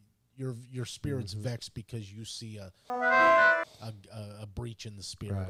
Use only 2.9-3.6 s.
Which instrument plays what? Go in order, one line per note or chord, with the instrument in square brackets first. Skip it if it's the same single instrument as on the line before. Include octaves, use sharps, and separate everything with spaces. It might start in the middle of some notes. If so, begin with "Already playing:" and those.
Already playing: [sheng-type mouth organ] B3
[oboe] B4 [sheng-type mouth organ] E5
[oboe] C5
[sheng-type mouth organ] E4
[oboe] B4 [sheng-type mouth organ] D5